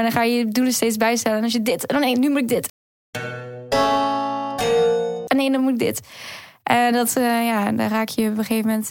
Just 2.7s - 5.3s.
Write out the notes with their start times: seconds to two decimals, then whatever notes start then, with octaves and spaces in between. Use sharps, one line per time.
3.15 B2
3.72 A3 C#4 E5
4.59 F3 A#3 D5 F#5